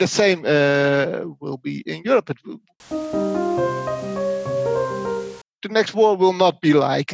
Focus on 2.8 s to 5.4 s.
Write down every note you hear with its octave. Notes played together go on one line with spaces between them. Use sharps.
D#4
G3 D#4
F4
C3 C5
D#5
G3
C#5
C3 C#5
A#4
C5
G3
A#4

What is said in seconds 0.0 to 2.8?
the same uh, will be in Europe. Will,